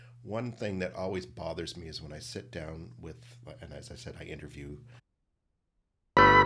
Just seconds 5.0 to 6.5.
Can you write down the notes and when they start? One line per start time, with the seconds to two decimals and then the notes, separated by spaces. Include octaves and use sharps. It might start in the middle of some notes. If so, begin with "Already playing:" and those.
6.17 G1 A3 B5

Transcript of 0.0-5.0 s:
One thing that always bothers me is when I sit down with, and as I said, I interview